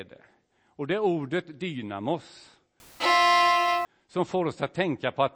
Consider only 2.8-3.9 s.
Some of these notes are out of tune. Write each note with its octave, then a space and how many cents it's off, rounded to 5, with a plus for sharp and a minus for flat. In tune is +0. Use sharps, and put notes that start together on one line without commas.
F4 +0 E5 +0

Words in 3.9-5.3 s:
som får oss att tänka på att